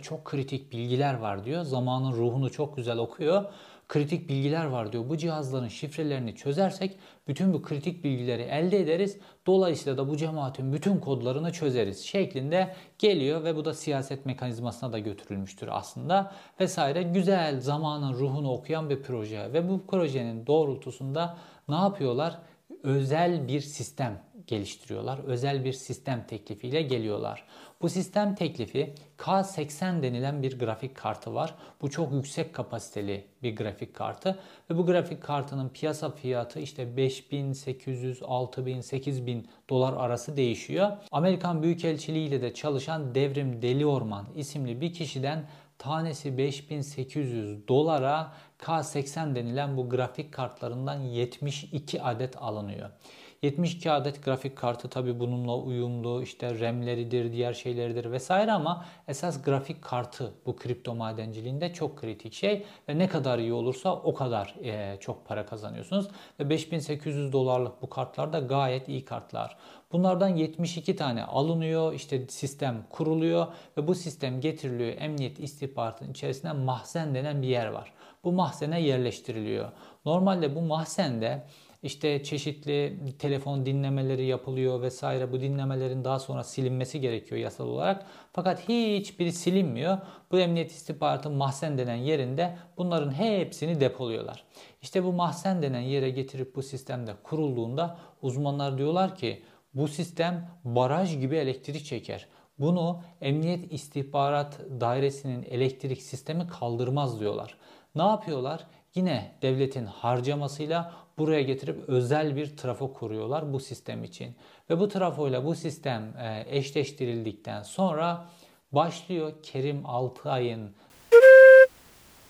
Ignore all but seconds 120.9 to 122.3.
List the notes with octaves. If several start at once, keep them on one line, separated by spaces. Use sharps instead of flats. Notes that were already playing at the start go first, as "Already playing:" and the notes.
A#4
C5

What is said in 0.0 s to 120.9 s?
çok kritik bilgiler var diyor. Zamanın ruhunu çok güzel okuyor kritik bilgiler var diyor. Bu cihazların şifrelerini çözersek bütün bu kritik bilgileri elde ederiz. Dolayısıyla da bu cemaatin bütün kodlarını çözeriz şeklinde geliyor ve bu da siyaset mekanizmasına da götürülmüştür aslında vesaire. Güzel zamanın ruhunu okuyan bir proje ve bu projenin doğrultusunda ne yapıyorlar? Özel bir sistem geliştiriyorlar. Özel bir sistem teklifiyle geliyorlar. Bu sistem teklifi K80 denilen bir grafik kartı var. Bu çok yüksek kapasiteli bir grafik kartı ve bu grafik kartının piyasa fiyatı işte 5800, 6000, 8000 dolar arası değişiyor. Amerikan Büyükelçiliği ile de çalışan Devrim Deliorman isimli bir kişiden tanesi 5800 dolara K80 denilen bu grafik kartlarından 72 adet alınıyor. 72 adet grafik kartı tabi bununla uyumlu işte RAM'leridir, diğer şeyleridir vesaire ama esas grafik kartı bu kripto madenciliğinde çok kritik şey ve ne kadar iyi olursa o kadar e, çok para kazanıyorsunuz. Ve 5800 dolarlık bu kartlar da gayet iyi kartlar. Bunlardan 72 tane alınıyor, işte sistem kuruluyor ve bu sistem getiriliyor emniyet istihbaratının içerisinde mahzen denen bir yer var. Bu mahzene yerleştiriliyor. Normalde bu mahzende işte çeşitli telefon dinlemeleri yapılıyor vesaire. Bu dinlemelerin daha sonra silinmesi gerekiyor yasal olarak. Fakat hiçbiri silinmiyor. Bu emniyet istihbaratı mahzen denen yerinde bunların hepsini depoluyorlar. İşte bu mahzen denen yere getirip bu sistemde kurulduğunda uzmanlar diyorlar ki bu sistem baraj gibi elektrik çeker. Bunu Emniyet İstihbarat Dairesi'nin elektrik sistemi kaldırmaz diyorlar. Ne yapıyorlar? Yine devletin harcamasıyla buraya getirip özel bir trafo kuruyorlar bu sistem için. Ve bu trafoyla bu sistem e, eşleştirildikten sonra başlıyor Kerim Altay'ın